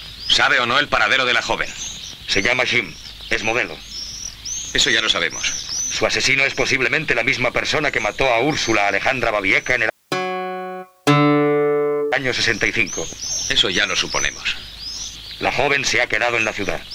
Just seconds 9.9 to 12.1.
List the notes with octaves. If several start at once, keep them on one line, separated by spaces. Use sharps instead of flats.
F#3
D3